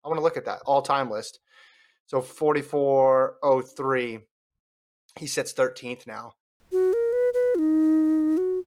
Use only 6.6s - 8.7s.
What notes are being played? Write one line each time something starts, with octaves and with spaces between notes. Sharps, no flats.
F#4
A#4
B4
B4
F4
D#4
F#4